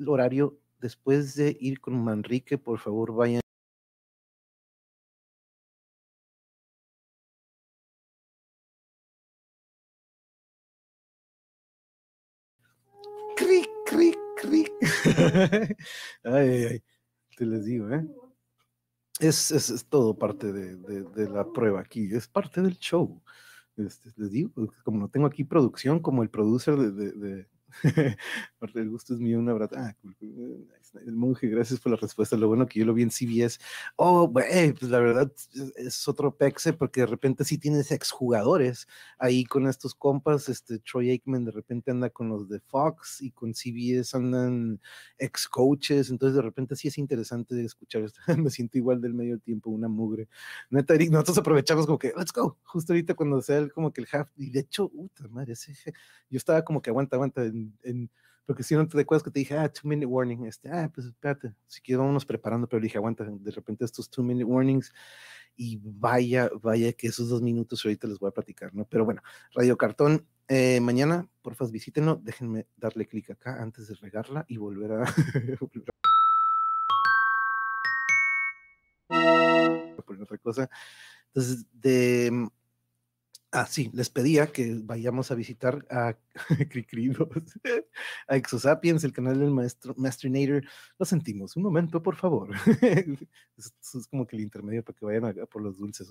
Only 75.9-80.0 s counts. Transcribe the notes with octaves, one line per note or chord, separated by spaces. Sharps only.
E6
C#6
G6
A#6
C#7
E3 B3 E4 E5 A#5 E6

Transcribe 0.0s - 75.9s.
horario, después de ir con Manrique, por favor vayan. Cric, cric, cric. ay, ay, ay, te les digo, ¿eh? Es, es, es todo parte de, de, de, la prueba aquí, es parte del show. Este, les digo, como no tengo aquí producción, como el producer de, Del gusto es mío, un abrazo. Ah, el monje, gracias por la respuesta. Lo bueno que yo lo vi en CBS. Oh, pues la verdad es otro pexe porque de repente sí tienes exjugadores ahí con estos compas. Este Troy Aikman de repente anda con los de Fox y con CBS andan ex coaches. Entonces de repente sí es interesante escuchar esto. Me siento igual del medio tiempo, una mugre. Neta, nosotros aprovechamos como que, let's go, justo ahorita cuando sea como que el half. Y de hecho, puta madre, ese, yo estaba como que aguanta, aguanta porque si no te acuerdas que te dije, ah, two minute warning, este, ah, pues espérate, si quieres vámonos preparando, pero dije, aguanta, de repente estos two minute warnings, y vaya, vaya que esos dos minutos ahorita les voy a platicar, ¿no? Pero bueno, Radio Cartón, eh, mañana, porfa, visítenlo, déjenme darle clic acá antes de regarla y volver a, volver